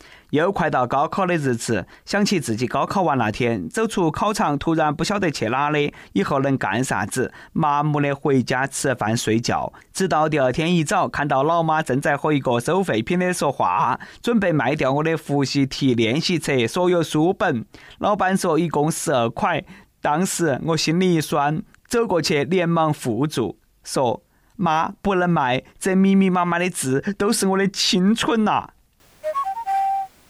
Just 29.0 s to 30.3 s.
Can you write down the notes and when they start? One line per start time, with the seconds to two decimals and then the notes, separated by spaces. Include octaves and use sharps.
29.24 D#5
29.34 C#6
29.45 G5
29.55 A#5
29.66 G5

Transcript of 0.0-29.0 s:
又快到高考的日子，想起自己高考完那天，走出考场，突然不晓得去哪里，以后能干啥子，麻木的回家吃饭睡觉。直到第二天一早，看到老妈正在和一个收废品的说话，准备卖掉我的复习题、练习册、所有书本。老板说一共十二块，当时我心里一酸，走过去连忙扶住，说。妈不能卖，这密密麻麻的字都是我的青春呐！